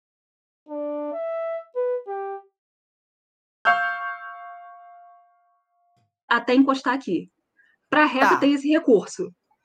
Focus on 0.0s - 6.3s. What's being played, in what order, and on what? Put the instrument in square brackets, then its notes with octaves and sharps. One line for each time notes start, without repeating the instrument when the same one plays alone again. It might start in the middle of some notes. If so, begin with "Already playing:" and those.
[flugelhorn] D4
E5
B4
G4
[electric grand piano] F5 C#6 E6 F6 G6